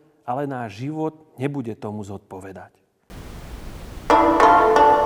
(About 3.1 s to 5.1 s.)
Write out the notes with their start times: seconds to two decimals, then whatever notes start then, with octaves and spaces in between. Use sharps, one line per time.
4.10 D4 E4
4.40 A3 F4
4.76 D4